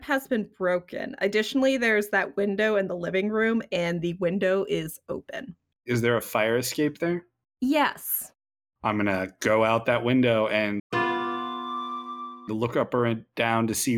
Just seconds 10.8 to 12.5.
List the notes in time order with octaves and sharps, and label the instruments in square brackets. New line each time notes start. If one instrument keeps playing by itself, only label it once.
[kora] B3 F4 [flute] D6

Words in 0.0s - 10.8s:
has been broken. Additionally, there's that window in the living room, and the window is open. Is there a fire escape there? Yes. I'm going to go out that window and